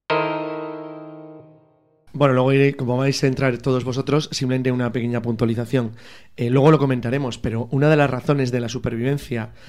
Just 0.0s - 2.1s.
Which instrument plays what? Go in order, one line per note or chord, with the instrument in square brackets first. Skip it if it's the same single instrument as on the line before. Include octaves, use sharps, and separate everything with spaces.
[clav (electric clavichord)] D#3 E4 A4 A#4 C5 D#5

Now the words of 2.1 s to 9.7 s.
Bueno, luego como vais a entrar todos vosotros, simplemente una pequeña puntualización. Eh, luego lo comentaremos, pero una de las razones de la supervivencia